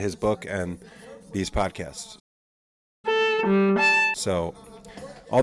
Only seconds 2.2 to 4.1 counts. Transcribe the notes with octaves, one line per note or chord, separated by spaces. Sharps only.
A4
G3
A5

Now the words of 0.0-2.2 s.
his book and these podcasts.